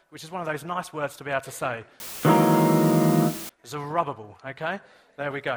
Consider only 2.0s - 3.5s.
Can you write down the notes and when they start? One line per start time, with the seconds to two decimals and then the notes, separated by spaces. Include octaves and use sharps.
2.25 D#3 E3 F#3 G#3 A#3 D#4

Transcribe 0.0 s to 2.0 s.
Which is one of those nice words to be able to say.